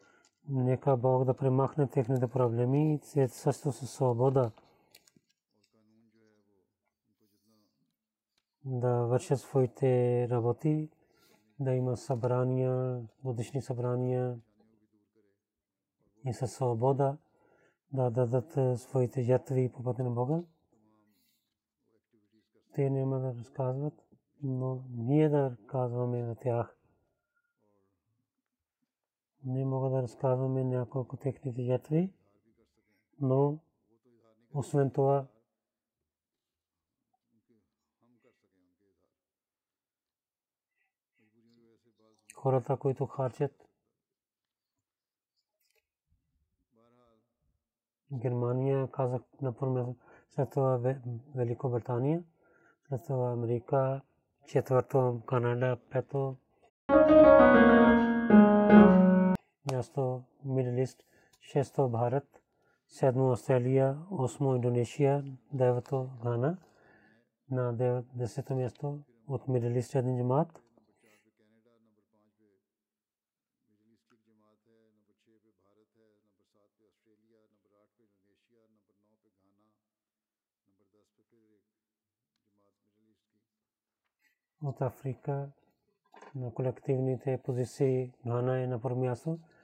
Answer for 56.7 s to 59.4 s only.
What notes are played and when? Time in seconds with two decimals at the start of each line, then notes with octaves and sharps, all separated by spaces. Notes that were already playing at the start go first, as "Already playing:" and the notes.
56.89 C#4
56.93 D#4
57.09 D#4
57.19 D#4
57.24 C#4
57.39 B3
57.54 A#3
57.69 A#3
57.84 A#3
58.30 G#3
58.70 G#3
58.76 F#3